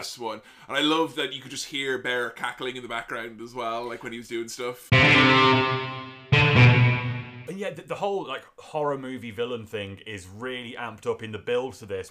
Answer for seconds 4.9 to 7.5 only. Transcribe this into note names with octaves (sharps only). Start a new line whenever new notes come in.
C3
D3
C3
D3
B2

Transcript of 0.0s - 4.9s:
this one, and I love that you could just hear Bear cackling in the background as well, like when he was doing stuff.